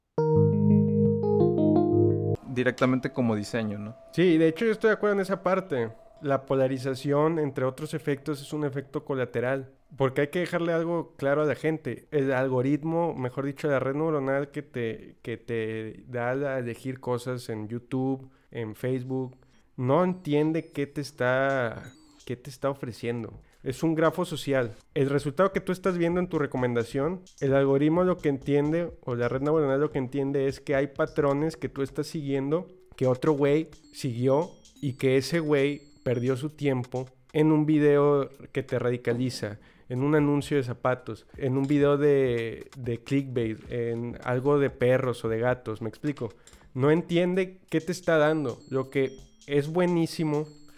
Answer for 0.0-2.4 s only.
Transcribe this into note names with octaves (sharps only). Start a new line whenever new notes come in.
D#3 A#4
G#2
G#3
G#3
G#3
G#2
G#3 G#4
D#3 F4
G#3 D#4
G#3 F4
G#2
D#3